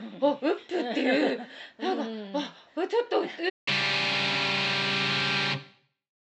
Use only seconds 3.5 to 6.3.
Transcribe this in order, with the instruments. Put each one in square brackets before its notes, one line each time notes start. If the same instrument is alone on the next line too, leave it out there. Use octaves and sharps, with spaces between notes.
[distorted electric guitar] C#3 G3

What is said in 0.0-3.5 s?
うん。あうっぷっていうなんかうん。あちょっとううっ